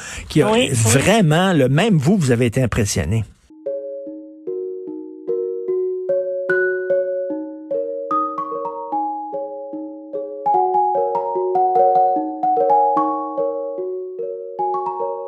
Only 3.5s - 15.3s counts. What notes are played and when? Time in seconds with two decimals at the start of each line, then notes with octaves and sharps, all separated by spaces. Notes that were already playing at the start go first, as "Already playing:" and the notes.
Already playing: D#4
3.66 G#4 C#5
4.06 D#4
4.47 F#4 A#4
4.87 D#4
5.28 F#4 A#4
5.68 F#4
6.09 C#5
6.49 F#4 F#6
6.90 C#5
7.30 D#4
7.71 A#4 C#5
8.11 D#4 D#6
8.38 C#6
8.51 A#4 C#5
8.65 A#5
8.92 D#4 G#5
9.33 G#4 C#5
9.73 D#4
10.13 G#4 C#5
10.46 G#5
10.54 F#4 F#5
10.74 G#5
10.95 A#4 C#5
11.15 A#5
11.35 F#4
11.55 F#5
11.75 A#4 C#5 F#5
11.95 F#5
12.16 D#4
12.43 F#5
12.57 A#4 C#5
12.70 G#5
12.96 D#4 C#6
13.38 A#4 C#5
13.78 F#4
14.19 A#4 C#5
14.59 F#4 G#5
14.74 C#6
14.86 A#5
15.00 A#4 C#5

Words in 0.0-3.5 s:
Qui a vraiment, le même vous, vous avez été impressionné.